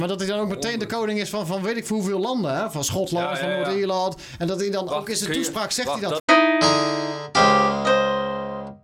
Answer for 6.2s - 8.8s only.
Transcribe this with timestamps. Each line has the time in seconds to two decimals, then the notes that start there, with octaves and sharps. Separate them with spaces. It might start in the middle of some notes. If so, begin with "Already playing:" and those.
6.29 D#4 E4 D#5
6.61 D3 G#4 A#5
7.35 C#2 G#3 G4 C5 F5
7.85 C5 D#5